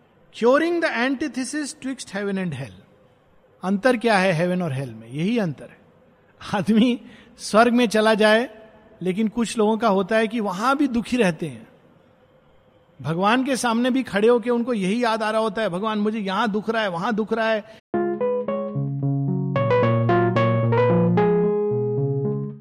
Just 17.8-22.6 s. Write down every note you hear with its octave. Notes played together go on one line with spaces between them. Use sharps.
G#3 F4
G#3 B4
G#3 C#5
C#3
C#3
F#3
A#2 C#5
B4
A#2 C#5
F#3 F4
A#2 C#5
A#2
A#4
B4
F3
G#3 G#4
G#3
B2
C#3
G#3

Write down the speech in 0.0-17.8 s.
curing the antithesis twixt heaven and hell अंतर क्या है हेवन और हेल में? यही अंतर है। आदमी स्वर्ग में चला जाए लेकिन कुछ लोगों का होता है कि वहाँ भी दुखी रहते हैं। भगवान के सामने भी खड़े होकर उनको यही याद आ रहा होता है, भगवान, मुझे यहाँ दुख रहा है, वहाँ दुख रहा है,